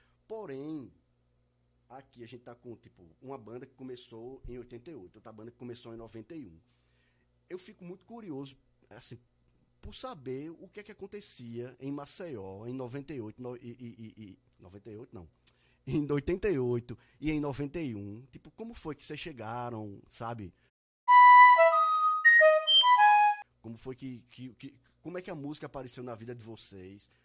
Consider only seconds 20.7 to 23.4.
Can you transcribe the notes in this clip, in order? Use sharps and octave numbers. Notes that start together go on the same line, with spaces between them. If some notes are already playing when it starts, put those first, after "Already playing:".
B5
E5
D#6
A#6
D#5
G7
B5
G#5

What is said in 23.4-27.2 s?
Como foi que, que, que como é que a música apareceu na vida de vocês?